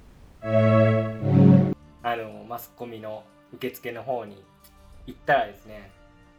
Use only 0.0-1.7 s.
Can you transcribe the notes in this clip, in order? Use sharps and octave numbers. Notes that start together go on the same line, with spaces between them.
A2 C#5 E5
G#2 C#3 F#3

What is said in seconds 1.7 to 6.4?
あのマスコミの受付の方に行ったらですね